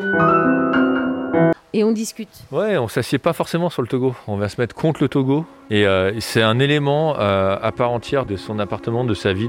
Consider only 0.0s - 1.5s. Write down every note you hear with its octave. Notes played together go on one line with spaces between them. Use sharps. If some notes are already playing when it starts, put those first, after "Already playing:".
Already playing: G3 F#6
E3
D#6
E6
C4
C4 F6
F6
C4
E3